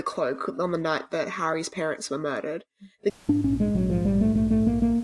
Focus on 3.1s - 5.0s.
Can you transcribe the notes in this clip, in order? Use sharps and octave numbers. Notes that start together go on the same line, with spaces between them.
G#2 D4
A#1 C#4
G#2 G#3
A#1 F#3
G#2 F3
A#1 G3
G#2 A3
A#1 A3
G#2 A3
A#1 A#3
A#3